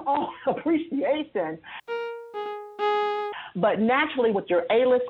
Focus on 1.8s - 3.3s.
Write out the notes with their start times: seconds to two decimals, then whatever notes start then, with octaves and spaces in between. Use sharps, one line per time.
1.89 A#4
2.35 G#4
2.80 G#4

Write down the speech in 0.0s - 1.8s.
all appreciation.